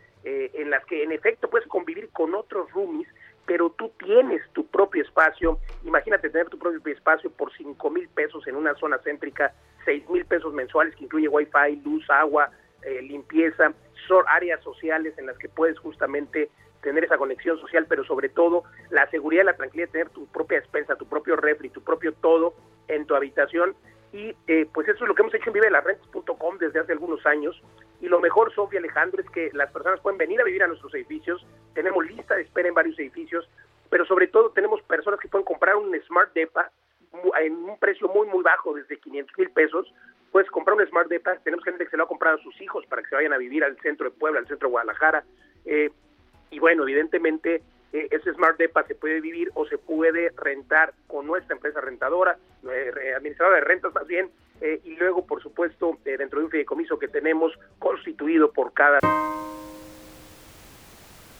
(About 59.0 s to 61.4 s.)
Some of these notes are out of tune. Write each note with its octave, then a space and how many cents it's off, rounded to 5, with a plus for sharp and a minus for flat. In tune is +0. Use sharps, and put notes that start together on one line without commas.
D#4 +0 C5 +0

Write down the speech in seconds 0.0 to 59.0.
eh, en las que en efecto puedes convivir con otros roomies, pero tú tienes tu propio espacio. Imagínate tener tu propio espacio por 5 mil pesos en una zona céntrica, 6 mil pesos mensuales que incluye wifi, luz, agua, eh, limpieza, son áreas sociales en las que puedes justamente tener esa conexión social, pero sobre todo la seguridad y la tranquilidad de tener tu propia despensa, tu propio refri, tu propio todo en tu habitación. Y eh, pues eso es lo que hemos hecho en vivelarrentas.com desde hace algunos años. Y lo mejor, Sofía Alejandro, es que las personas pueden venir a vivir a nuestros edificios. Tenemos lista de espera en varios edificios, pero sobre todo tenemos personas que pueden comprar un Smart Depa en un precio muy, muy bajo, desde 500 mil pesos. Puedes comprar un Smart Depa. Tenemos gente que se lo ha comprado a sus hijos para que se vayan a vivir al centro de Puebla, al centro de Guadalajara. Eh, y bueno, evidentemente ese Smart Depa se puede vivir o se puede rentar con nuestra empresa rentadora, eh, administradora de rentas más bien, eh, y luego, por supuesto, eh, dentro de un fideicomiso que tenemos constituido por cada